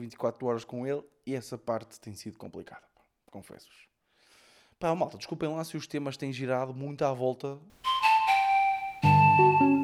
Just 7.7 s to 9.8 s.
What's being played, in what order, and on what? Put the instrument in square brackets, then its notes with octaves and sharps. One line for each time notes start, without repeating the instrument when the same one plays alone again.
[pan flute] C6
A5
G5
[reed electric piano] G2 D3 [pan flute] A5
[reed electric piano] F#4
C#4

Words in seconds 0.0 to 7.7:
24 horas com ele e essa parte tem sido complicada, confesso-vos. Pá, malta, desculpem lá se os temas têm girado muito à volta